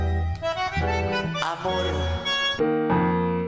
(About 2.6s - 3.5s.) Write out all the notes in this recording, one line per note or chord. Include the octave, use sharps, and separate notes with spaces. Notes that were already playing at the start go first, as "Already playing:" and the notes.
Already playing: D#3 A#3
F2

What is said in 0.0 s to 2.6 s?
Amor,